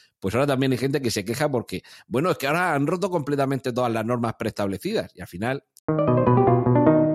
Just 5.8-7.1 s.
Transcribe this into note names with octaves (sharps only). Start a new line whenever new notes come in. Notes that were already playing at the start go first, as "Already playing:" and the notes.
D#3
D5
B2 D#5
C5
B2 B4
G4
B2 F4
B2
D4
D#3 D#4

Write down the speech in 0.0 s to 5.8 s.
pues ahora también hay gente que se queja porque, bueno, es que ahora han roto completamente todas las normas preestablecidas y al final